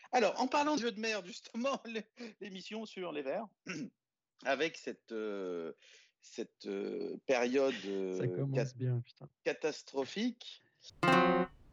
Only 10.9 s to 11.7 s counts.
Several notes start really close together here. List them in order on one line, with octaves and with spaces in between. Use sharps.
F3 C4 F#3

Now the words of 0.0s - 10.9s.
Alors, en parlant de jeu de merde, justement, l'émission sur les Verts, avec cette, euh, cette euh, période euh, catastrophique,